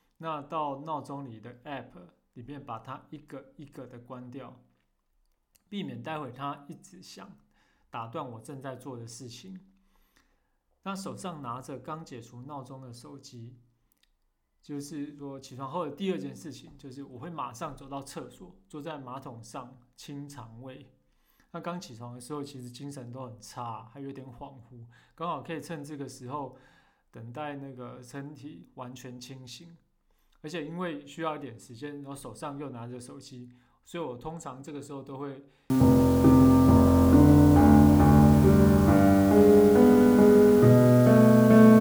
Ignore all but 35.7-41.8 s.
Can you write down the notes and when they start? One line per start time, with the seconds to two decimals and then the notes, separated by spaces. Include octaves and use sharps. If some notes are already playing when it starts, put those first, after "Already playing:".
Already playing: C3
35.80 F1
36.24 C3
36.68 F1
37.13 D3
37.56 D2
37.99 D2
38.44 G3
38.88 G2
39.31 G#3
39.75 B3
40.18 G#3
40.62 B2
41.06 A3
41.50 A3